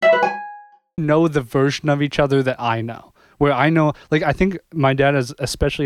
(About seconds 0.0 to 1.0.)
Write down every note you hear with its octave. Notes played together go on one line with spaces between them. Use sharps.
E5
B4
G#5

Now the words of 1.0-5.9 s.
know the version of each other that I know. Where I know, like, I think my dad is especially